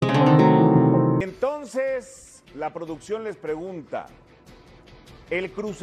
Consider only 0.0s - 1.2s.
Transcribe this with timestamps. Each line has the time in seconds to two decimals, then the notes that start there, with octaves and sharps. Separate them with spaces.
0.02 C3 G#3
0.09 C#3
0.14 D3
0.21 C4
0.26 D#3
0.38 F#3 A3
0.56 E3
0.75 C3
0.94 C4